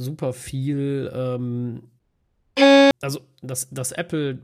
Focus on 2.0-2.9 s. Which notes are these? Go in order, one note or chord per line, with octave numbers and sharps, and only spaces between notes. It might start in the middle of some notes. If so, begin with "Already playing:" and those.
C#4